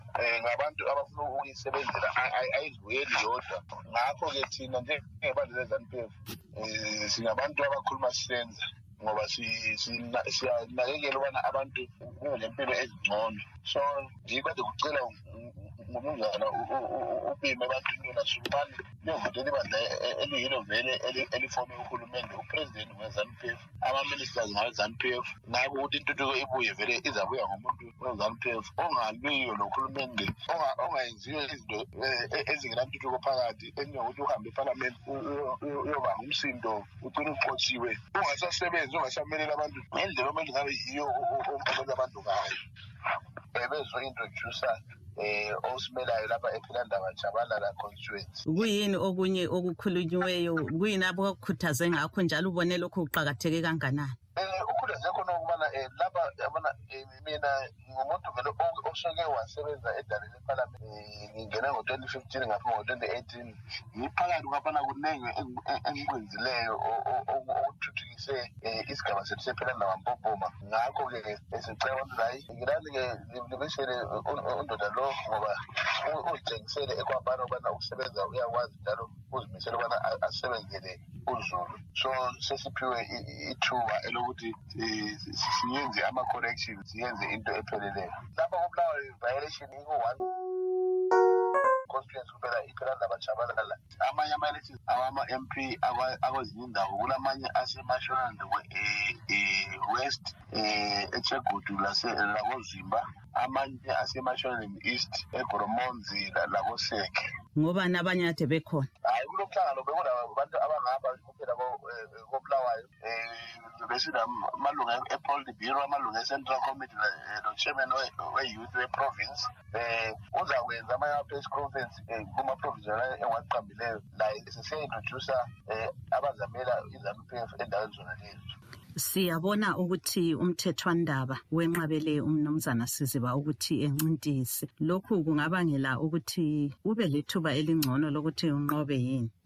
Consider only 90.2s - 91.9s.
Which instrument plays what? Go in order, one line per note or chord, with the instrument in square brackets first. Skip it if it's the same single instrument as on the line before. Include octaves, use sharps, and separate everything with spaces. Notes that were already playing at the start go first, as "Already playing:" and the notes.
Already playing: [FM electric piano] F#4
F#4 A#4
C#5
C5